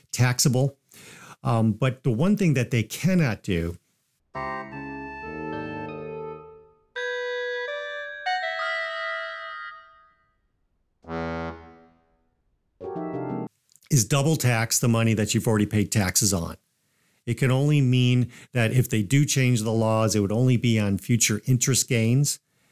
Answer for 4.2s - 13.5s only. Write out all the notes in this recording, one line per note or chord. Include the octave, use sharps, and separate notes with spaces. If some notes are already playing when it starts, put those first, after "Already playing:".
C#2 E4 G4 C5 A#5 C#7
C#3 A5
D#2 A4
G#1 D4 G6
D#6
B4 G6 G#6
D5
F#5 G6 A#6
E5
D#6 F6 B6
E2
F#4 G4 A4 A#4 C#5
F3 D#4 E5
C3 D4 G4 A4 F5
F3 G#3 A#3 C4 G#4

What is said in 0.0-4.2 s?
taxable. Um, but the one thing that they cannot do